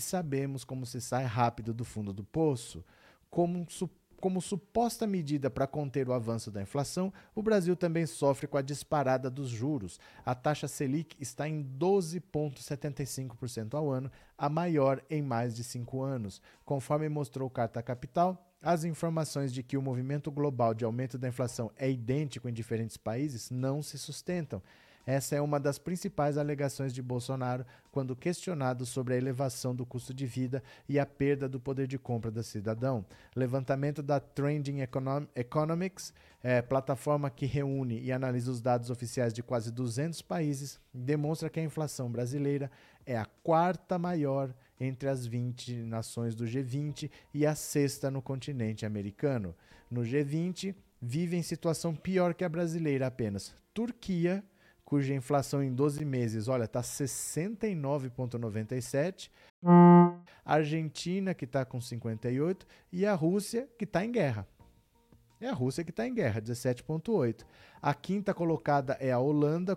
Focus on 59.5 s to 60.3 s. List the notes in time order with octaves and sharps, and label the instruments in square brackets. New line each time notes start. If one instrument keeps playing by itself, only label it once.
[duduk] F3